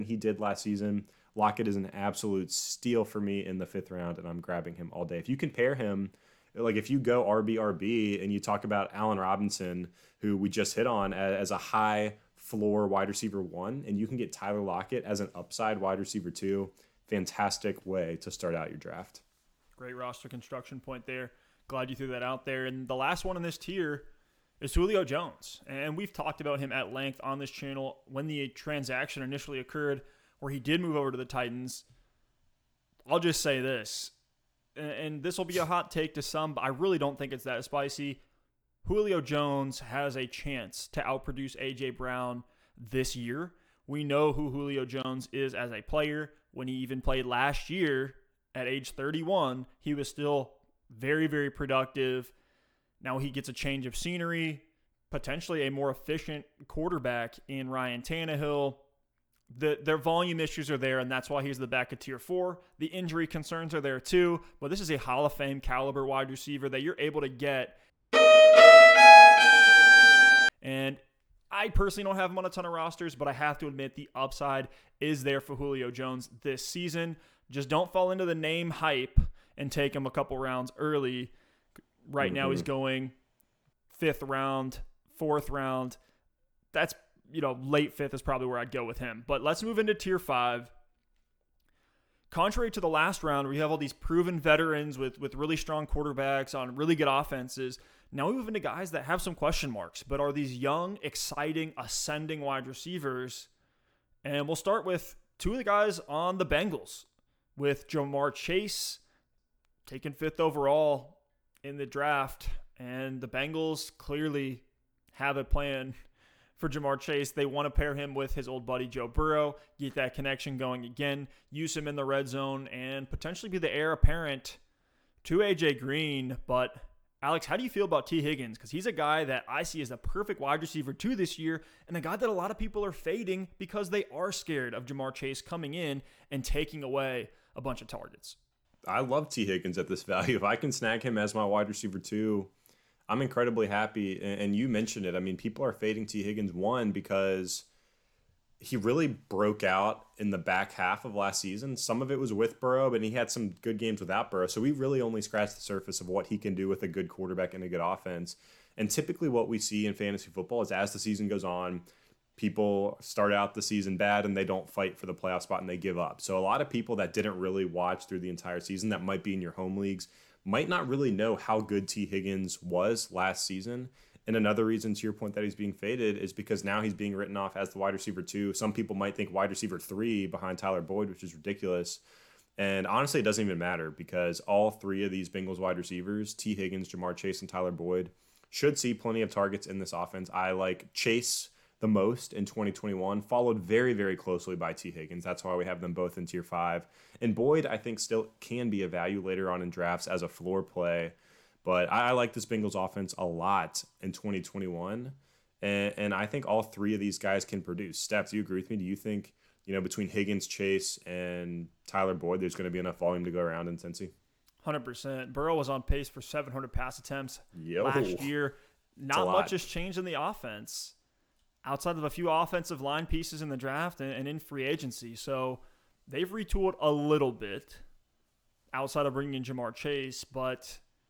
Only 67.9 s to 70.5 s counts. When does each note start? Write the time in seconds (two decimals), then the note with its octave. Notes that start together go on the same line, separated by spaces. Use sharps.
68.13 D#5
68.55 E5
68.97 G#5
69.39 G5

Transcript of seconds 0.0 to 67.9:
he did last season, Lockett is an absolute steal for me in the fifth round, and I'm grabbing him all day. If you compare him, like if you go RBRB and you talk about Allen Robinson, who we just hit on as a high floor wide receiver one, and you can get Tyler Lockett as an upside wide receiver two, fantastic way to start out your draft. Great roster construction point there. Glad you threw that out there. And the last one in this tier is Julio Jones. And we've talked about him at length on this channel when the transaction initially occurred, where he did move over to the Titans. I'll just say this, and this will be a hot take to some, but I really don't think it's that spicy. Julio Jones has a chance to outproduce A.J. Brown this year. We know who Julio Jones is as a player. When he even played last year at age 31, he was still very, very productive now he gets a change of scenery, potentially a more efficient quarterback in Ryan Tannehill. The, their volume issues are there, and that's why he's the back of tier four. The injury concerns are there too, but this is a Hall of Fame caliber wide receiver that you're able to get.